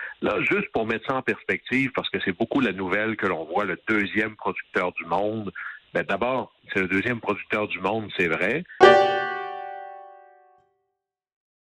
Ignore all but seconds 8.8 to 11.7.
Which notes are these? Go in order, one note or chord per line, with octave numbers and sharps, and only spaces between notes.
F#4 G4 D5